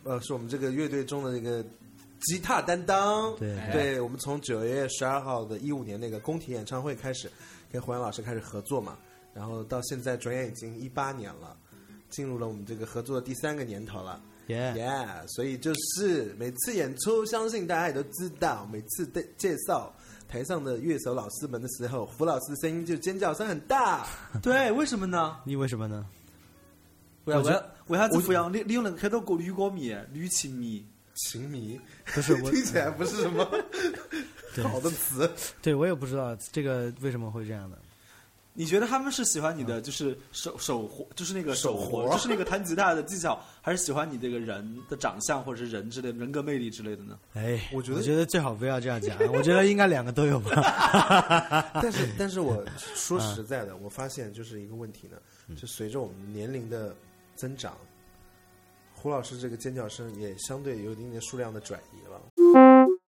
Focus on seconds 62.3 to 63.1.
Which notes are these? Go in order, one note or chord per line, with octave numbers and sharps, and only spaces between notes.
F4
C4
F#4